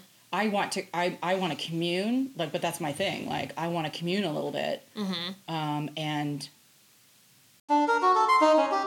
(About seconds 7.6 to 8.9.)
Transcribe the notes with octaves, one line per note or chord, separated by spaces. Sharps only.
D4
A#4
F#4
A4
C6
D#4
C#4
G4